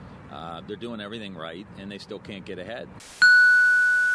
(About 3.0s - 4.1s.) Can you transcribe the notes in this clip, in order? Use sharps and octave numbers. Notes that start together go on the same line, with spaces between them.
F#6